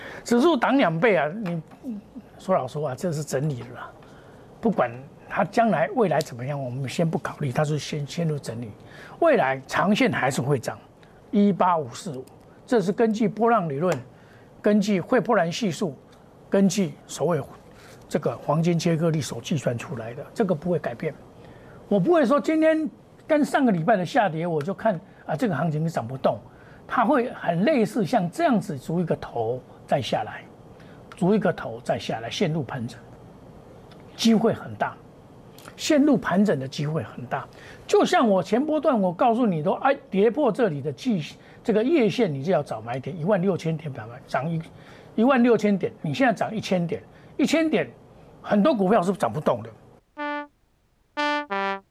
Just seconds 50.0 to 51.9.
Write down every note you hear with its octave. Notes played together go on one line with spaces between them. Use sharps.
D4
D4
G3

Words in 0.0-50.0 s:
指数涨两倍啊！你说老实话，这是整理了，不管。它将来未来怎么样？我们先不考虑，它是先先入整理。未来长线还是会涨，一八五四五，这是根据波浪理论，根据惠波兰系数，根据所谓这个黄金切割率所计算出来的，这个不会改变。我不会说今天跟上个礼拜的下跌，我就看啊这个行情涨不动，它会很类似像这样子，逐一个头再下来，逐一个头再下来，陷入盘整，机会很大。陷入盘整的机会很大，就像我前波段我告诉你都哎跌破这里的季这个月线，你就要找买点一万六千点买卖涨一一万六千点，你现在涨一千点，一千点很多股票是涨不动的，